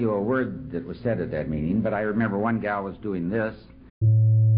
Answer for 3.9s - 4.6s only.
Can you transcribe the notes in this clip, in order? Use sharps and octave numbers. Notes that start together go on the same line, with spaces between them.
A2